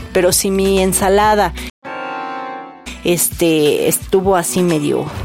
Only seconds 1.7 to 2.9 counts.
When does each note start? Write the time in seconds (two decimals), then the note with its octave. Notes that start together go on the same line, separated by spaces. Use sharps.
1.85 D#2 D3 F3 C4 C#4 F#4 A#4 A5